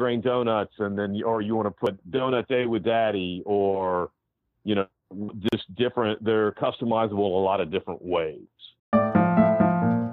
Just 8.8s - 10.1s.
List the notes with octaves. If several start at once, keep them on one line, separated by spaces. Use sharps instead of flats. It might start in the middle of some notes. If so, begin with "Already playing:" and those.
A2 D5
F3
A2 E5
F3
A#2